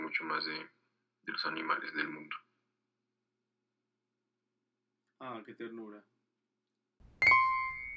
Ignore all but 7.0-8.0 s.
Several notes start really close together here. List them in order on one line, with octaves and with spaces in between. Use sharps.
C7 C#7 C6